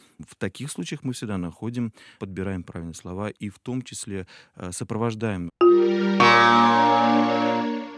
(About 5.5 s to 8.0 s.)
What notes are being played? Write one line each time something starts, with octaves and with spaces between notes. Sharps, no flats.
G3 F4 A#4
A#2 A#3 D4 C#5 C#6